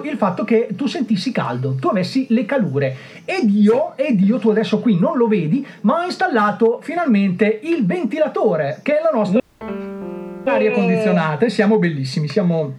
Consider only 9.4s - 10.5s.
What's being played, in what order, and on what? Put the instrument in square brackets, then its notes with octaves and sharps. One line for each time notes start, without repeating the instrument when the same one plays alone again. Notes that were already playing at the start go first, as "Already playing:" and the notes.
[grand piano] A3
G3
F3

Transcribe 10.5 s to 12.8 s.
Yeah. aria condizionata e siamo bellissimi, siamo